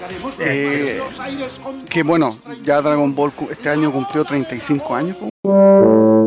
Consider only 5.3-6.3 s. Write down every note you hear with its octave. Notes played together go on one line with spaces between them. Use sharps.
G3
A2